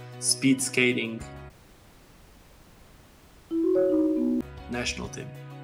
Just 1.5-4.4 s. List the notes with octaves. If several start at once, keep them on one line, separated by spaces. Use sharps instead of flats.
E4
F#4
C#5
D#4
B3